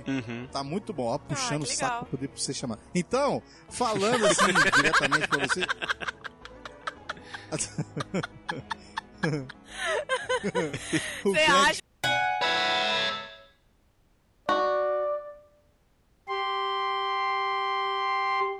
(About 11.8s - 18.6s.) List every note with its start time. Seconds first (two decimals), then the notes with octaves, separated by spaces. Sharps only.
12.04 F#5 G#5
12.42 B4 C#5 E5
14.49 F#4 D5
16.29 G4 C6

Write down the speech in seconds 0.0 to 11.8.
Uhum. Tá muito bom. Ó, puxando ah, o saco pra poder você chamar. Então, falando assim diretamente pra você. o Greg acha...